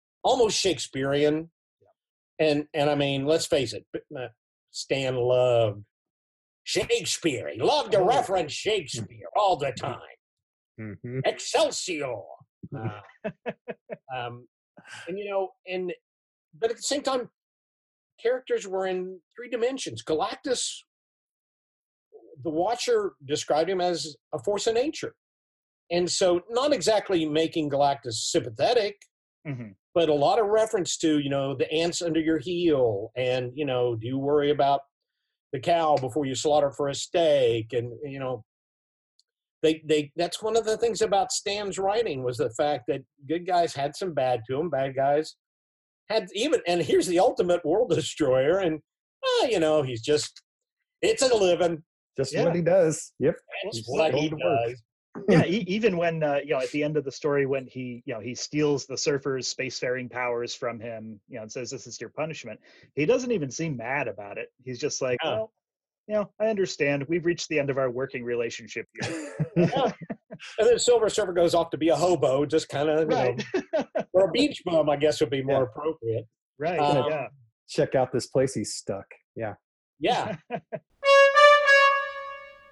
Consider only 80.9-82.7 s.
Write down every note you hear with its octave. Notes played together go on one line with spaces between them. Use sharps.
C#5
D5
C#5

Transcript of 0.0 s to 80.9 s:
almost Shakespearean. And, and I mean, let's face it, uh, Stan loved Shakespeare. He loved to Oh. reference Shakespeare all the time. Mhm. Excelsior. Uh, um, and you know, and but at the same time, characters were in three dimensions. Galactus, the Watcher described him as a force of nature, and so not exactly making Galactus sympathetic, Mhm. But a lot of reference to you know the ants under your heel, and you know, do you worry about the cow before you slaughter for a steak, and you know. they they that's one of the things about Stan's writing was the fact that good guys had some bad to them, bad guys had even and here's the ultimate world destroyer, and uh, you know he's just it's a living. Just Yeah. what he does. Yep. That's He's what he going work. does. Yeah, e- even when uh, you know at the end of the story when he you know he steals the surfer's spacefaring powers from him, you know, and says this is your punishment. He doesn't even seem mad about it. He's just like, No. well, you know, I understand. We've reached the end of our working relationship here. Yeah. And then Silver Surfer goes off to be a hobo, just kind of, you know, or a beach bum, I guess would be more Yeah. appropriate. right. Um, yeah. Check out this place he's stuck. Yeah. Yeah. and